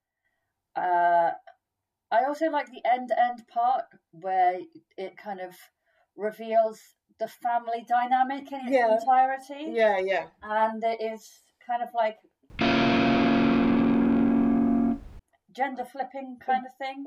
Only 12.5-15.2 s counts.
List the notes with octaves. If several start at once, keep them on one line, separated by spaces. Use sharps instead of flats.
A#3 C#4 E4 F4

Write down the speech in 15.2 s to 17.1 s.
gender flipping kind of thing.